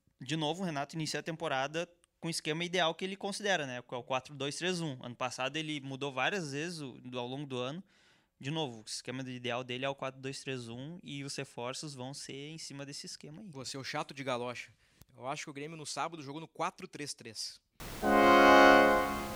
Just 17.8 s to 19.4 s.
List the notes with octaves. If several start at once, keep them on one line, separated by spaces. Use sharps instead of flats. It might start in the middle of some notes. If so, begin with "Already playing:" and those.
G#3 C#4 F4 C5 D#5 F#5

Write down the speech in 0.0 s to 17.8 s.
De novo, o Renato inicia a temporada com o esquema ideal que ele considera, né? Que é o 4-2-3-1. Ano passado ele mudou várias vezes ao longo do ano. De novo, o esquema ideal dele é o 4-2-3-1 e os reforços vão ser em cima desse esquema aí. Você é o chato de galocha. Eu acho que o Grêmio no sábado jogou no 4-3-3.